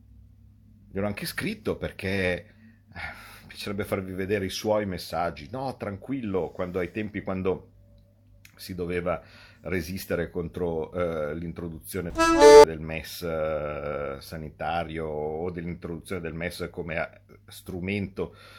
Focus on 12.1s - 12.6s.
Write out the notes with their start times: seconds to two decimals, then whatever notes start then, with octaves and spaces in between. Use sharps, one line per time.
12.18 E4
12.36 D4
12.42 A4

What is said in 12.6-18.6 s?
del MES eh, sanitario o dell'introduzione del MES come eh, strumento